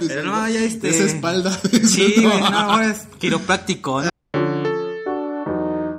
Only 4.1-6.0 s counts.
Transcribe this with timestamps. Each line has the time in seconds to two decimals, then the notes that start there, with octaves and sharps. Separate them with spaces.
4.34 D3 F3 C#4
4.65 A4
5.06 D4 F#4
5.46 E2 F#3 D#4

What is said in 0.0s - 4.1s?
Pero no, ya este. Esa espalda. Sí, güey, no, ahora es quiropráctico, ¿no?